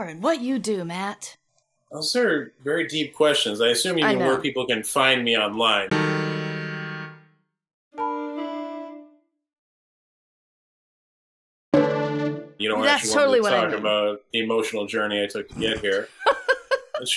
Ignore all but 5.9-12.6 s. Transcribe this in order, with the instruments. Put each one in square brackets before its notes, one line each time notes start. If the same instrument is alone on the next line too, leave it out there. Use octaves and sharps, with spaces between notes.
[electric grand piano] D#3 F#3 G3 A4
[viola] D4 [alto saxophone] A#4 [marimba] A5 B5
[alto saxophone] E4
[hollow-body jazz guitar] D3 E3 A3 [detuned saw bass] D4 [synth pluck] B4 C#5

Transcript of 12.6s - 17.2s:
You don't That's actually totally want what I to talk mean. about the emotional journey I took to get here. Which